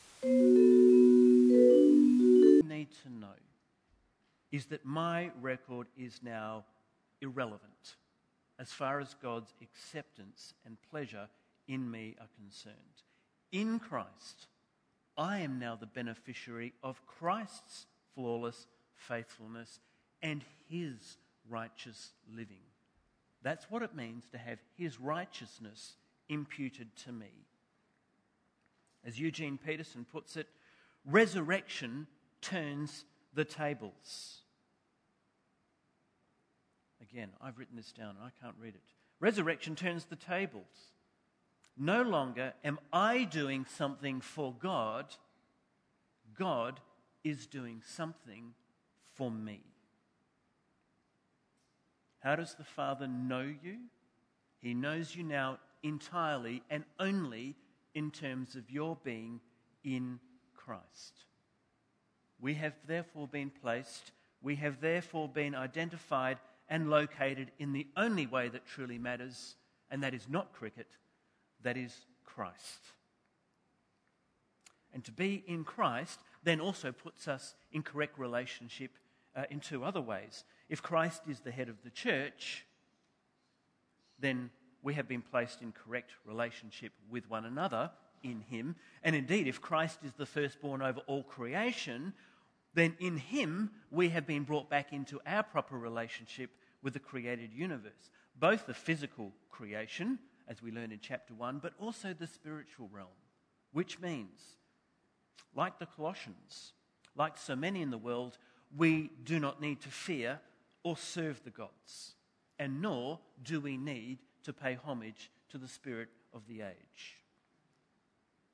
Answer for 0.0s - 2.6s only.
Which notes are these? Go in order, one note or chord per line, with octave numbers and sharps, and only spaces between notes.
B3 C5
F#4
B3 A4
F#4
B3
F#4
B3
F#4
B4
F#4 A4
D4
B3
B3
F#4
D4
A4